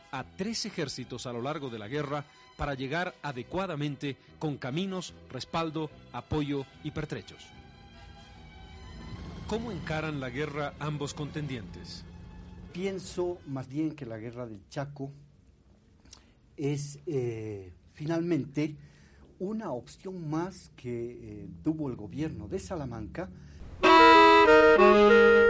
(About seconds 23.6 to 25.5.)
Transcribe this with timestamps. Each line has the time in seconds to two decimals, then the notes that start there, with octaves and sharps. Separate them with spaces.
23.83 E4 F#4
23.99 A#4
24.15 G#4
24.47 D#4 A#4
24.62 A#4
24.78 G#3 F#4
24.94 G#4
25.10 A#4